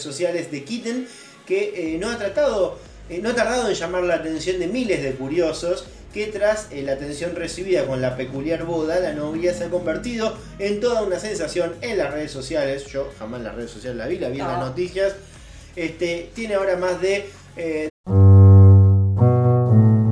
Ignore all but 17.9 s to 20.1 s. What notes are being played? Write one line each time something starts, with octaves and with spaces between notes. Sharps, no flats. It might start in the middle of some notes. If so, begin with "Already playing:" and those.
G2
B2
A2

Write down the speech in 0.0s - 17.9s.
sociales de Kitten, que eh, no ha tratado, eh, no ha tardado en llamar la atención de miles de curiosos. Que tras eh, la atención recibida con la peculiar boda, la novia se ha convertido en toda una sensación en las redes sociales. Yo jamás en las redes sociales la vi, la vi en las noticias. Este, tiene ahora más de eh,